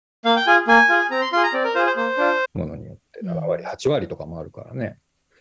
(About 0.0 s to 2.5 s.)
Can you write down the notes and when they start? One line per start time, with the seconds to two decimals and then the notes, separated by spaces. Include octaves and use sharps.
0.25 A#3 F5
0.36 G5
0.47 F4 G#4 G#5
0.68 A#3 G#5
0.89 F4 G#4
1.11 C4 A#5
1.21 C6
1.33 F4 G#4 C6
1.43 A#5
1.53 C4 D5
1.64 A#4
1.75 F4 G#4 C5
1.86 C5
1.96 A#3 C5
2.18 D4 F4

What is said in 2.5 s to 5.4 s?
ものによって。7割、8割とかもあるからね。